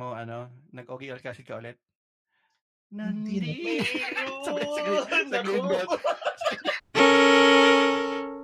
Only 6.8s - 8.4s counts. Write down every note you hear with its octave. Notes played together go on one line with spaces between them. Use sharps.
C#4 A4 A#4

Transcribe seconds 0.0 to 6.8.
mo, ano, nag-OG Alcacid ka ulit? Hindi na. Meron. Sa- sa green- sa green Naku. belt.